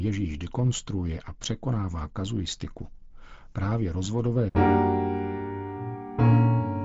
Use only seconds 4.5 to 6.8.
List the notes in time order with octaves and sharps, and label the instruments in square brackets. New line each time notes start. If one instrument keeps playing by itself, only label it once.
[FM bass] F#2 [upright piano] G3 A#3 D4 F#4 A#4
[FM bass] G2
A#2
[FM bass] A#2 [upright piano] D3 A#3 C#4
[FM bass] G2